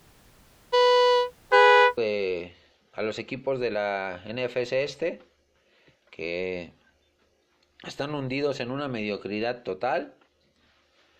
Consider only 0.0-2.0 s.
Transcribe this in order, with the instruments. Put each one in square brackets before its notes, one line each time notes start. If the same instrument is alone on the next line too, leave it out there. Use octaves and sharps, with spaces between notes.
[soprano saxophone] B4
[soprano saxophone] G#4 [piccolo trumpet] B4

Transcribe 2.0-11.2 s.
de a los equipos de la NFS este que están hundidos en una mediocridad total.